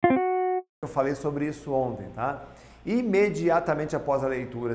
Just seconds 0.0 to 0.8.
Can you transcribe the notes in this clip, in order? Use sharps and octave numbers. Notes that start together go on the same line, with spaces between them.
F4
C4
F#4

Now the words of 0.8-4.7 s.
eu falei sobre isso ontem, tá? imediatamente após a leitura,